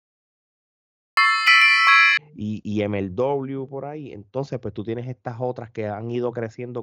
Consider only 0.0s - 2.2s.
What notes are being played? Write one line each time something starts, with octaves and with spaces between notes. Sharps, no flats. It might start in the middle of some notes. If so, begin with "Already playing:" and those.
C#6 E6 A6 C7
E6 B6 D7 D#7 F#7
D7
C#6 G#6